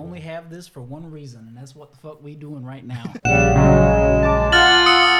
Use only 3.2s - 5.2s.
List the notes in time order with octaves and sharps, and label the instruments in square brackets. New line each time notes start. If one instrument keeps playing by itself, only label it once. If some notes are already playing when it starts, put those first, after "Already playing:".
[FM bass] A#1 [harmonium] C#3 G3 [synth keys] F#5 [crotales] E7
[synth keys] C#3 F#3 [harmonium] G#3
[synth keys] A5 D6
[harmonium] F4 F#5 [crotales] F6 A6 F#7
[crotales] D#6 E6 C#7